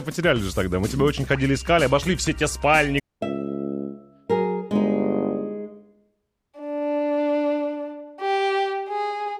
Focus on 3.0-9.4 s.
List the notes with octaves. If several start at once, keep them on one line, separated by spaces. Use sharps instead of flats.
C#2 E5
F#3 G#4 A#4
G1 G#3 D#4
D4
G4
G#4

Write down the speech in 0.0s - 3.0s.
потеряли же тогда. Мы тебя очень ходили, искали, обошли все те спальни,